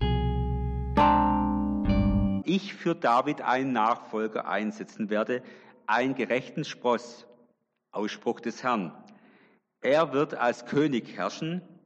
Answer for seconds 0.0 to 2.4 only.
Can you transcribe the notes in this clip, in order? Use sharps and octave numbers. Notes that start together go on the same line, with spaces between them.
C2 B2 F3 G#4
G#3 C4 D4 G#5 A#5
D#1 G#1 G2 D5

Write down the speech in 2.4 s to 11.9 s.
ich für David einen Nachfolger einsetzen werde, einen gerechten Spross, Ausspruch des Herrn. Er wird als König herrschen